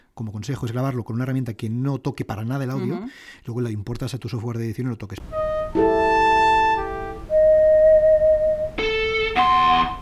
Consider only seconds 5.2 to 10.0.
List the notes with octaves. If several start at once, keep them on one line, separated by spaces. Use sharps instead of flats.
D#5
E4 G4 A4 A5
G4
D#5
A4
E2 F#5 C6